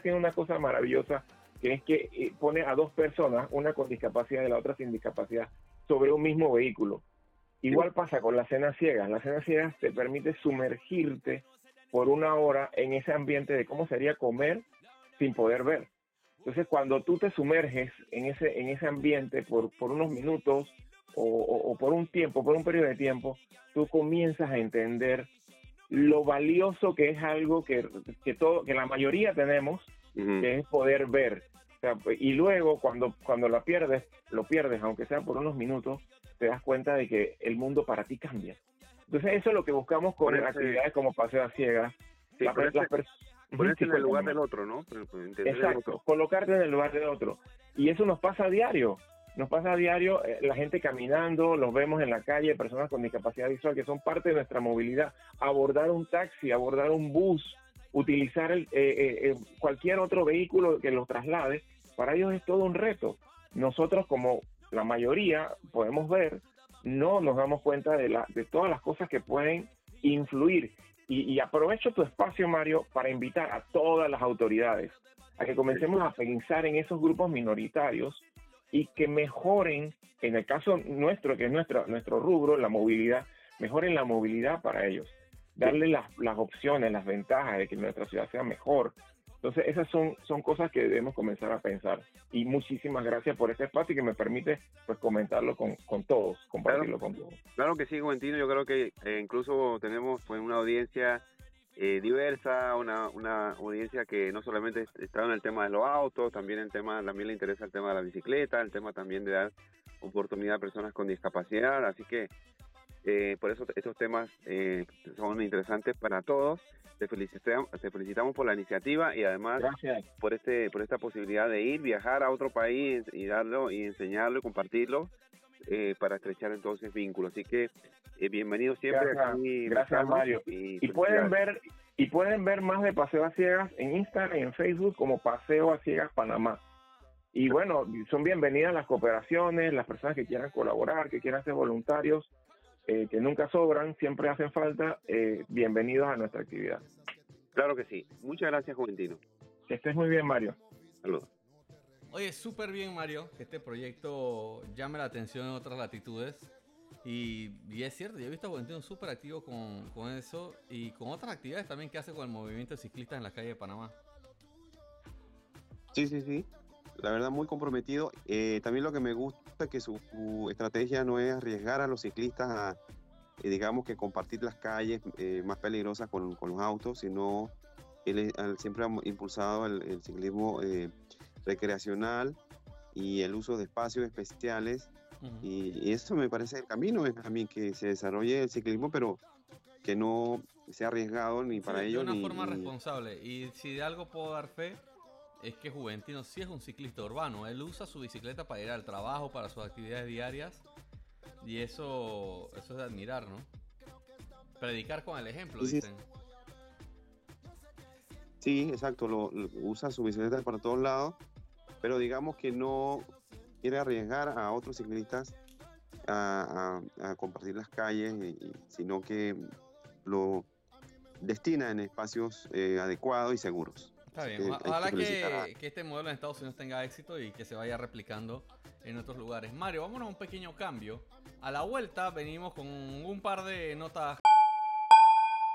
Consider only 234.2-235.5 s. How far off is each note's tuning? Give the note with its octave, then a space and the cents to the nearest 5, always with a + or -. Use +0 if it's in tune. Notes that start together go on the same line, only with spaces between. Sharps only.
A5 -40
A5 +10